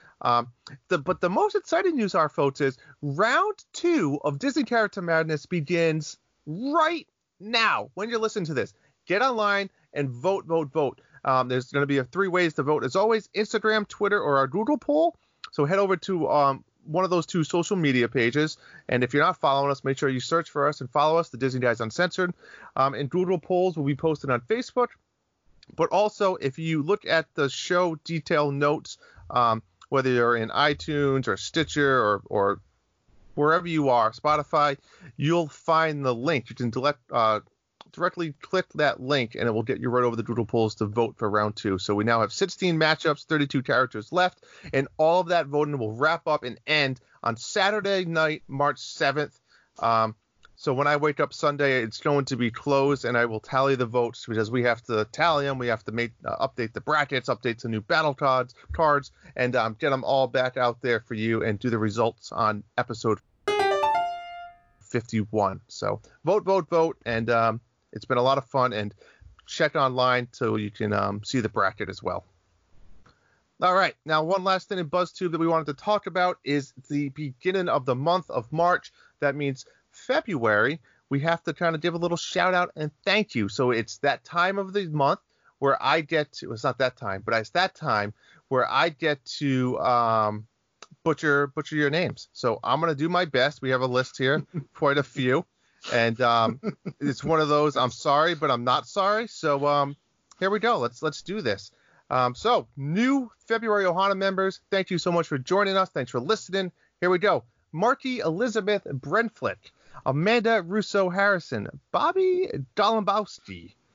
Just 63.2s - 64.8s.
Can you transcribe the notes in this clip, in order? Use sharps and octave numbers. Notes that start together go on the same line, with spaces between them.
G#4
G4
D5
A5
F5